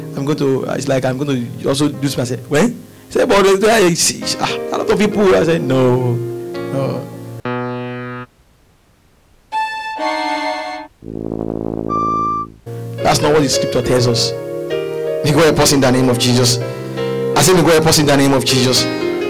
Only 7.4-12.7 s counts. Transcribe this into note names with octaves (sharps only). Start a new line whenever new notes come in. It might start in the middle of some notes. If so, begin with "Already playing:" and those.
B2
A5
D4 D#4 F#5 A5 C#6 C7
A1
D6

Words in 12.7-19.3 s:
that's not what the scripture tells us. May God help us in the name of Jesus. I say, May God help us in the name of Jesus